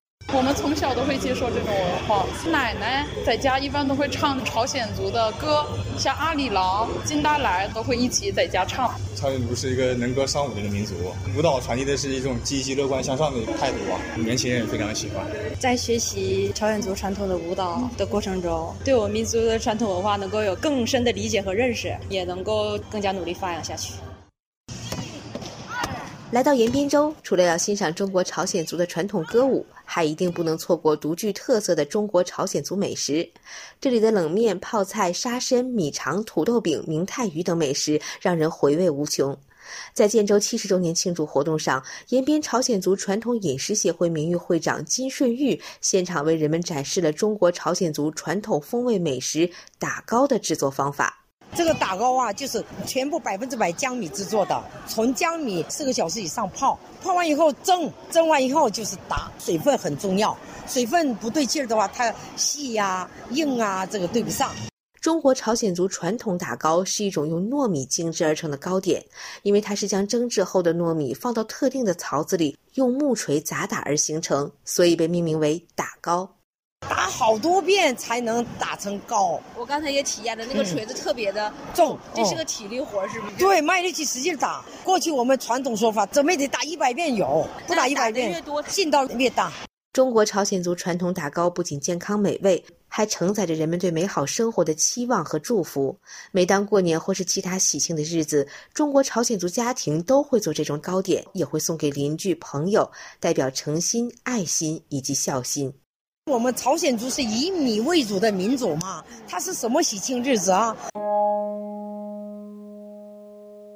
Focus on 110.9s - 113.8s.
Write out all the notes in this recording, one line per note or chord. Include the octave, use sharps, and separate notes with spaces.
G#3 G#5